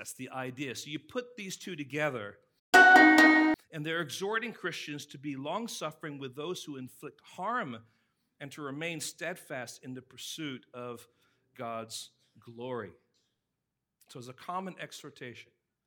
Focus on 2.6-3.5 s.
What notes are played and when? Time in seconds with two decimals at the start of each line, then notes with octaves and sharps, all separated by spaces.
2.74 F#4 F#5
2.96 D#4
3.18 D#4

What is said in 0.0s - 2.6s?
That's the idea. So you put these two together,